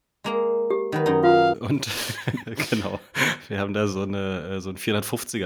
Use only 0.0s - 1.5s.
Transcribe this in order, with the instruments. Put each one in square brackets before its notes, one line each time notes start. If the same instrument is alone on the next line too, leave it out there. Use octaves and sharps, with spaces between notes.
[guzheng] G#3 A#3 A#5
[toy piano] G4
[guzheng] D#3 F#3 B4
F#2 D#4
[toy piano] F4 [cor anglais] F5